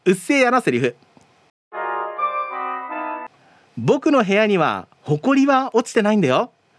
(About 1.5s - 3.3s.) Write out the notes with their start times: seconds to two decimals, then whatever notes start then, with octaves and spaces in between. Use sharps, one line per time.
1.73 G3 F4 F#4 G#4 A#4 D#5
2.18 G3 C5 D5 D6
2.51 C4 F#4 D#5 B5
2.89 B3 D#4 E4 F5 A5 B5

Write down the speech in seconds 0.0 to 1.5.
うっせぇやなセリフ。